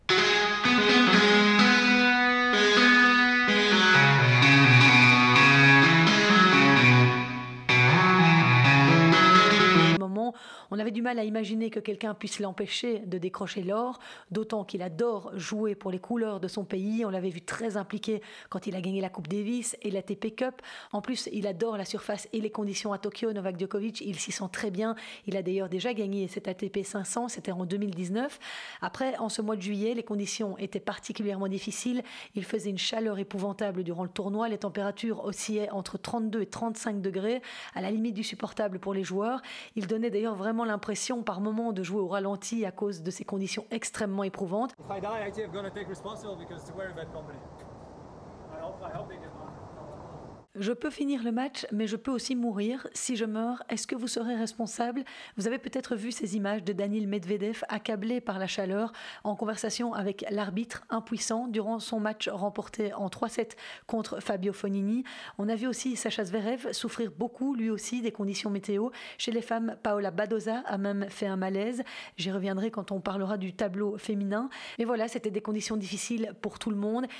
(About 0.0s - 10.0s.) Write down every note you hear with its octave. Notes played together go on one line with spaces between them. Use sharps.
F#3
G#3
B3
G#3
B3
F#3
G#3
B3
G#3
B3
G#3
F#3
C#3
B2
C#3
B2
C#3
B2
C#3
E3
G#3
F#3
C#3
B2
B2
F#3
E3
B2
C#3
E3
F#3
G#3
G#3
F#3
E3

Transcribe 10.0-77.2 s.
moment, on avait du mal à imaginer que quelqu'un puisse l'empêcher de décrocher l'or, d'autant qu'il adore jouer pour les couleurs de son pays. On l'avait vu très impliqué quand il a gagné la Coupe Davis et la TP Cup. En plus, il adore la surface et les conditions à Tokyo. Novak Djokovic, il s'y sent très bien. Il a d'ailleurs déjà gagné cette ATP 500, c'était en 2019. Après, en ce mois de juillet, les conditions étaient particulièrement difficile. Il faisait une chaleur épouvantable durant le tournoi. Les températures oscillaient entre 32 et 35 degrés, à la limite du supportable pour les joueurs. Il donnait d'ailleurs vraiment l'impression par moments de jouer au ralenti à cause de ces conditions extrêmement éprouvantes. Je peux finir le match, mais je peux aussi mourir. Si je meurs, est-ce que vous serez responsable? Vous avez peut-être vu ces images de Daniel Medvedev accablé par la chaleur en conversation avec l'arbitre impuissant durant son match remporté en 3-7 contre Fabio Fonini. On a vu aussi Sacha Zverev souffrir beaucoup, lui aussi, des conditions météo. Chez les femmes, Paola Badoza a même fait un malaise. J'y reviendrai quand on parlera du tableau féminin. Mais voilà, c'était des conditions difficiles pour tout le monde.